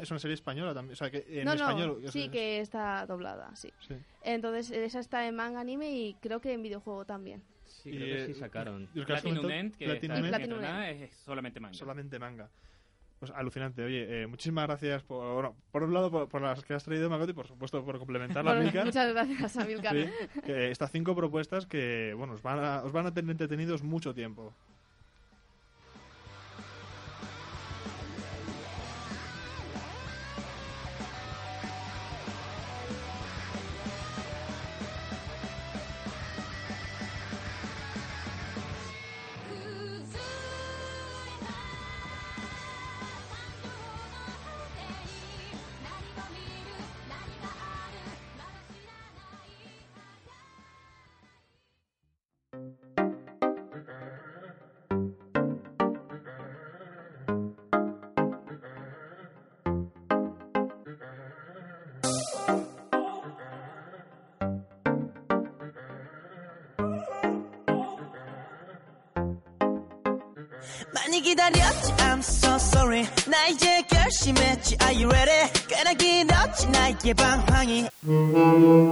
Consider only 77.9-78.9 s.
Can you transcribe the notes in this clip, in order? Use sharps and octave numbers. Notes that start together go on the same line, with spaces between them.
D#3
E3
E3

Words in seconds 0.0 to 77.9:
es una serie española también. O sea, que en no, no, español. sí, es- que está doblada, sí. sí. Entonces, esa está en manga, anime y creo que en videojuego también. Sí, Y, creo que sí sacaron. y Platinum End, que Platinum está End, Platinum estrenada, es solamente manga. solamente manga. Pues alucinante. Oye, eh, muchísimas gracias por, bueno, por un lado por, por las que has traído, Magote, y por supuesto por complementar la muchas gracias, Amilcar. Sí, estas cinco propuestas que, bueno, os van a, os van a tener entretenidos mucho tiempo. 많이 기다렸지. I'm so sorry. 나 이제 결심했지. Are you ready? 꽤나 길었지. 나의 방황이